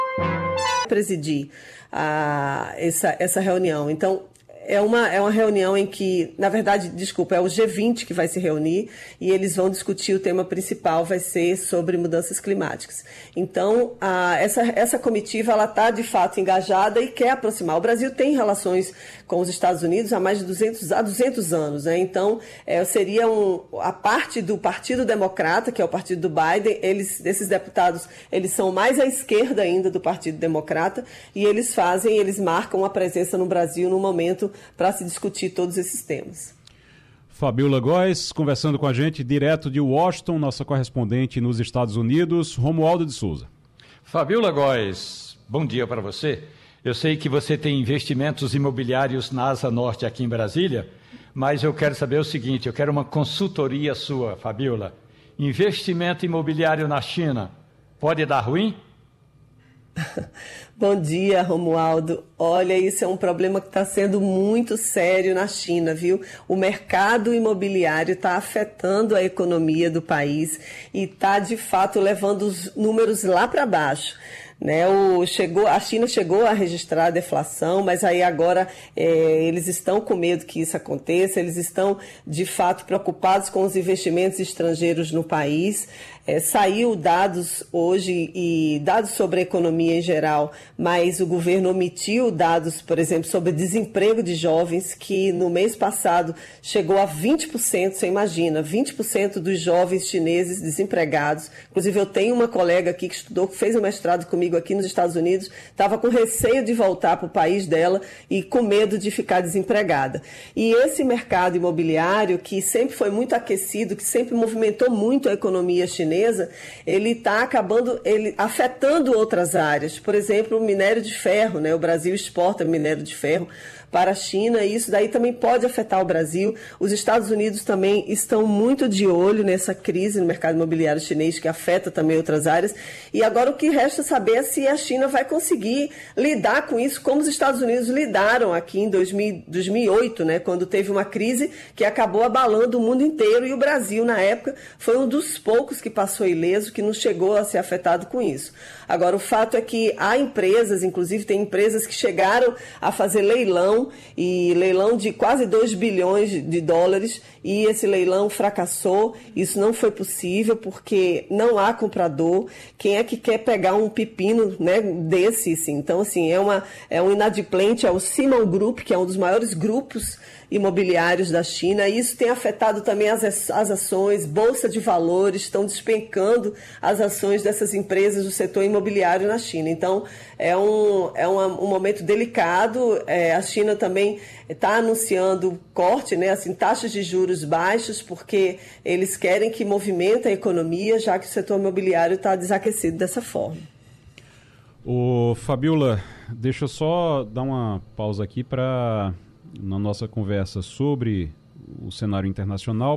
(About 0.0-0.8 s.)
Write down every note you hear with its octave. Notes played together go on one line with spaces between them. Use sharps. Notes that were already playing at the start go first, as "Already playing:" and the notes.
Already playing: C5 C6
F#2 E3
A5
B4 B5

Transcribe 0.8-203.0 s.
presidir a, essa, essa reunião. Então, é uma, é uma reunião em que, na verdade, desculpa, é o G20 que vai se reunir e eles vão discutir o tema principal, vai ser sobre mudanças climáticas. Então, a, essa, essa comitiva, ela está, de fato, engajada e quer aproximar. O Brasil tem relações com os Estados Unidos há mais de 200, há 200 anos, né? Então, é, seria um, a parte do Partido Democrata, que é o partido do Biden, eles, esses deputados, eles são mais à esquerda ainda do Partido Democrata e eles fazem, eles marcam a presença no Brasil no momento para se discutir todos esses temas. Fabiola Góes, conversando com a gente direto de Washington, nossa correspondente nos Estados Unidos, Romualdo de Souza. Fabiola Góes, bom dia para você. Eu sei que você tem investimentos imobiliários na Asa Norte aqui em Brasília, mas eu quero saber o seguinte: eu quero uma consultoria sua, Fabiola. Investimento imobiliário na China pode dar ruim? Bom dia, Romualdo. Olha, isso é um problema que está sendo muito sério na China, viu? O mercado imobiliário está afetando a economia do país e está, de fato, levando os números lá para baixo. Né, o, chegou, a China chegou a registrar a deflação, mas aí agora é, eles estão com medo que isso aconteça, eles estão de fato preocupados com os investimentos estrangeiros no país. É, saiu dados hoje e dados sobre a economia em geral, mas o governo omitiu dados, por exemplo, sobre desemprego de jovens, que no mês passado chegou a 20%, você imagina, 20% dos jovens chineses desempregados. Inclusive, eu tenho uma colega aqui que estudou, que fez um mestrado comigo comigo aqui nos Estados Unidos, estava com receio de voltar para o país dela e com medo de ficar desempregada. E esse mercado imobiliário, que sempre foi muito aquecido, que sempre movimentou muito a economia chinesa, ele está acabando, ele afetando outras áreas. Por exemplo, o minério de ferro, né? O Brasil exporta minério de ferro para a China e isso daí também pode afetar o Brasil. Os Estados Unidos também estão muito de olho nessa crise no mercado imobiliário chinês que afeta também outras áreas. E agora o que resta saber ver se a China vai conseguir lidar com isso, como os Estados Unidos lidaram aqui em 2000, 2008, né, quando teve uma crise que acabou abalando o mundo inteiro e o Brasil, na época, foi um dos poucos que passou ileso, que não chegou a ser afetado com isso. Agora, o fato é que há empresas, inclusive tem empresas que chegaram a fazer leilão, e leilão de quase 2 bilhões de dólares, e esse leilão fracassou. Isso não foi possível porque não há comprador. Quem é que quer pegar um pepino né, desse? Assim? Então, assim, é, uma, é um inadimplente, é o Simon Group, que é um dos maiores grupos imobiliários da China. Isso tem afetado também as, as ações, bolsa de valores, estão despencando as ações dessas empresas do setor imobiliário na China. Então, é um, é um, um momento delicado. É, a China também está anunciando corte, né, assim, taxas de juros baixos, porque eles querem que movimente a economia, já que o setor imobiliário está desaquecido dessa forma. O Fabiola, deixa eu só dar uma pausa aqui para na nossa conversa sobre o cenário internacional